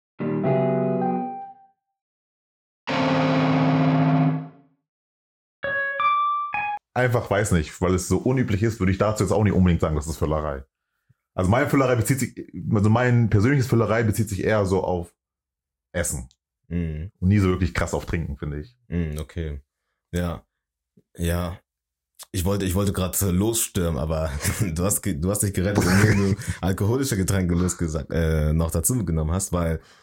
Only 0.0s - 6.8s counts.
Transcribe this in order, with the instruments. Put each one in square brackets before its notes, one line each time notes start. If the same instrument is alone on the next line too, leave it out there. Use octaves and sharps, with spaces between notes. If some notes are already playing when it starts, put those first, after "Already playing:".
[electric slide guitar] A#2 D#3 G3
[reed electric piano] C#3 G4 E5 [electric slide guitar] F#3 B3 G#4
[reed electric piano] G5
[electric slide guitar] D#3 C4 C#4 A4 C5 A#5
[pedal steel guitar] C#5
D6
G#5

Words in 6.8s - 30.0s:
einfach, weiß nicht, weil es so unüblich ist, würde ich dazu jetzt auch nicht unbedingt sagen, das ist Völlerei. Also meine Völlerei bezieht sich, also mein persönliches Völlerei bezieht sich eher so auf Essen Mhm. und nie so wirklich krass auf Trinken, finde ich. Mhm. Okay. Ja. Ja. Ich wollte, ich wollte gerade losstürmen, aber du hast, du hast dich gerettet, indem du alkoholische Getränke losgesagt, äh, noch dazu genommen hast, weil